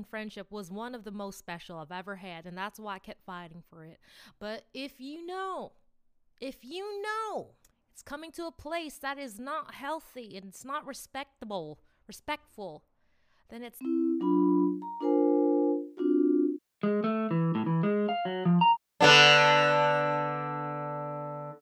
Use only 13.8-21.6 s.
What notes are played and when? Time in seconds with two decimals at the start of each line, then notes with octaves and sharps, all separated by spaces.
13.81 C4 E4
14.20 F#3 D4 F4 B5
14.82 A#5
15.01 D4 F4 A#4 C5 G#5
15.97 C4 D4 F4 F#4
16.83 G#3
17.04 A3
17.31 E3
17.55 A2
17.66 E3
17.83 G#3
18.09 F5
18.25 F#3
18.45 F3
18.61 A#5
19.01 D3 B3 D4